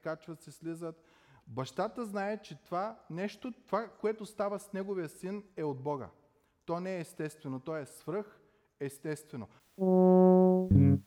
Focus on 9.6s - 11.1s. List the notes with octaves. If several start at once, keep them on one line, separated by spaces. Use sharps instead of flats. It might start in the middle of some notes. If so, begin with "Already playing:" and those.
F#3
G2 C#3